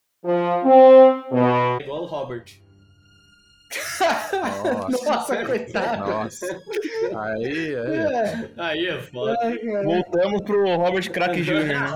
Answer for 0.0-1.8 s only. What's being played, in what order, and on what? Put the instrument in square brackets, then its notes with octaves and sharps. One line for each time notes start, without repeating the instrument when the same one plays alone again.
[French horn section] F3
C4
B2